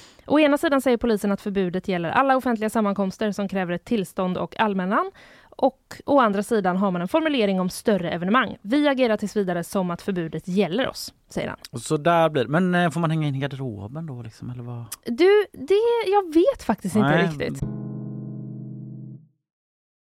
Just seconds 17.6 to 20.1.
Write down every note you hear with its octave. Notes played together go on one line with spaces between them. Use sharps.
C3 D#3 E3 G#3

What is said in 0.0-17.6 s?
Å ena sidan säger polisen att förbudet gäller alla offentliga sammankomster som kräver ett tillstånd och allmännan. Och å andra sidan har man en formulering om större evenemang. Vi agerar tills vidare som att förbudet gäller oss, säger han. Och så där blir det. Men eh, får man hänga in i garderoben då liksom eller vad? Du, det, jag vet faktiskt inte Nej, riktigt.